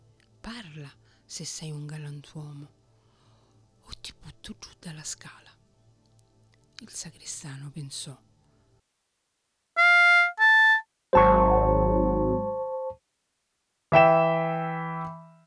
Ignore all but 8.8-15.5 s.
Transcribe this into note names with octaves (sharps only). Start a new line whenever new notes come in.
F5
A5
G#1 F#3 C5 A5 C#6
E3 E5 G5 E7